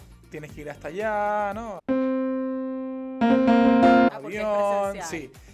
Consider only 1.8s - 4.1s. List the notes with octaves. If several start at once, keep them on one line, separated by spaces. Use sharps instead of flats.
C4
A#3
C4
A#3
C4
C4 F4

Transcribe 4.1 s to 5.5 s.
Ah, Avión, sí.